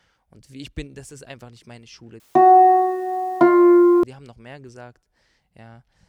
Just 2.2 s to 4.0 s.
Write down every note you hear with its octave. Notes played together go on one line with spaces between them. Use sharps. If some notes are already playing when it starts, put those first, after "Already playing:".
F#4
F4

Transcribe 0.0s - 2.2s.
Und wie ich bin, das ist einfach nicht meine Schule.